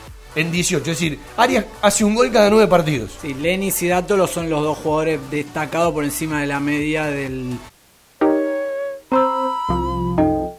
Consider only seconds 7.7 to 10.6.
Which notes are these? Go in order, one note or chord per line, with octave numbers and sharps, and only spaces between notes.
D#4 G4 A#4 C#5
C4 C5 A#5 B5 E6
C2 F3
F#2 D#4 A4 D#5 G5